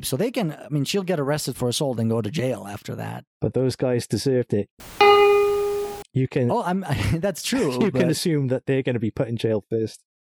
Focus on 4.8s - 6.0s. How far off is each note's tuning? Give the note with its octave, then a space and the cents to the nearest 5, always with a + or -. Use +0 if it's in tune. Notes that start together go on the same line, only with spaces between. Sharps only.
G#4 -30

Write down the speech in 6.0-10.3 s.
You can Oh, I'm. that's true. you can assume that they're going to be put in jail first.